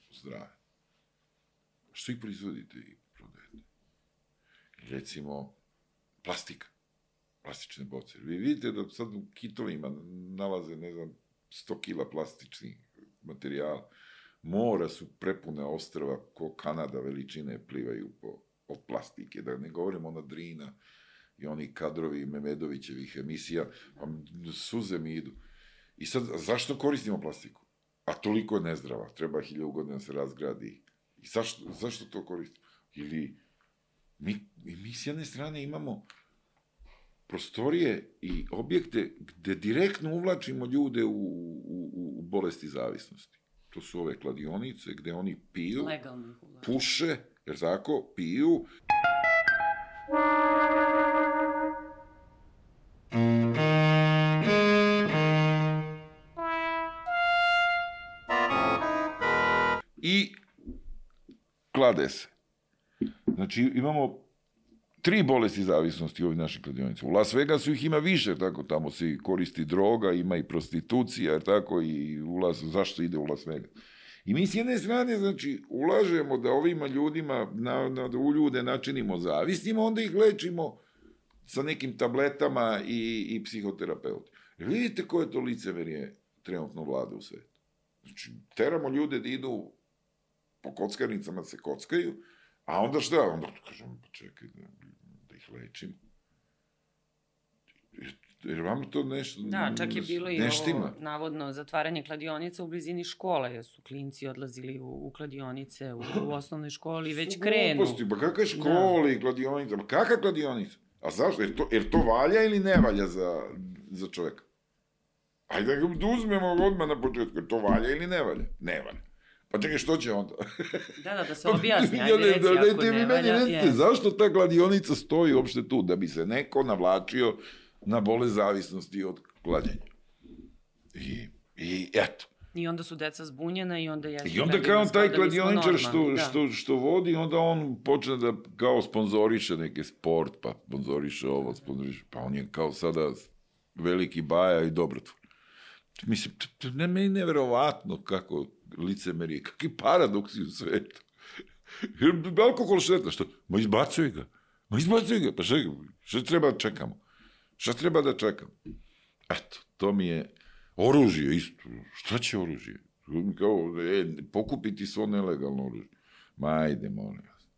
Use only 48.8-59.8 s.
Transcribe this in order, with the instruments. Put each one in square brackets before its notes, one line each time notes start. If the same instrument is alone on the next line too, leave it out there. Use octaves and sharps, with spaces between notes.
[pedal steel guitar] G#5
F5
E5
G6
G#5
[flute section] D4 D#4 C#5
[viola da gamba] A#2
D#3
G#3
D#3
[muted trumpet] E4
F5
[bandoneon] A#3 B3 F4 D5 E5 A#5
F2 A2 C3 C#4 C#6 D#6
D#4 E4
E2 B2 G#3 A#4 B4 B5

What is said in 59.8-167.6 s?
i klade se. Znači, imamo tri bolesti zavisnosti u ovih naših kladionica. U Las Vegasu ih ima više, tako, tamo se koristi droga, ima i prostitucija, jer tako, i u Las, zašto ide u Las Vegas? I mi s jedne strane, znači, ulažemo da ovima ljudima, na, na, da u ljude načinimo zavisnimo, onda ih lečimo sa nekim tabletama i, i psihoterapeuti. Jer vidite koje to licemerje trenutno vlada u svetu. Znači, teramo ljude da idu po kockarnicama da se kockaju, a onda šta? Onda kažem, pa čekaj, da, da ih lečimo. Jer, vam to nešto... Da, čak je bilo i ovo navodno zatvaranje kladionica u blizini škola, jer su klinci odlazili u, u kladionice u, u osnovnoj školi i već krenu. Gluposti, pa kakve škole i kladionica, pa kakva kladionica? A zašto? Jer to, jer to valja ili ne valja za, za čoveka? Ajde da ga uzmemo odmah na početku. To valja ili ne valja? Ne valja. Pa čekaj, što će onda? Da, da, da se objasni, ajde reci da, ako dajte ne mi meni valja. recite, yes. zašto ta kladionica stoji uopšte tu? Da bi se neko navlačio na bole zavisnosti od klađenja. I, i eto. I onda su deca zbunjena i onda jesu... I onda gledaju kao taj da kladioničar što, da. što, što vodi, onda on počne da kao sponzoriše neke sport, pa sponzoriše ovo, sponzoriše, pa on je kao sada veliki baja i dobrotvor. Mislim, to, to ne, meni neverovatno kako licemerije, kakvi paradoksi u svetu. Alkohol šteta, što? Ma izbacuj ga. Ma izbacuj ga, pa šta, šta treba da čekamo? Šta treba da čekamo? Eto, to mi je oružje isto. Šta će oružje? Kao, e, pokupiti svo nelegalno oružje. Ma ajde, molim vas.